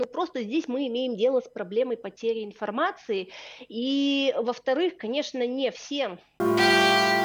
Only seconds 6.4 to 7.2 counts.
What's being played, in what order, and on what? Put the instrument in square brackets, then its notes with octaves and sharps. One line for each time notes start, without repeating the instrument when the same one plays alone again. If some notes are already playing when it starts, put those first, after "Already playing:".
Already playing: [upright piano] A2 G3 F4
[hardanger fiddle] G4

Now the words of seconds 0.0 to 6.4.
просто здесь мы имеем дело с проблемой потери информации. И, во-вторых, конечно, не все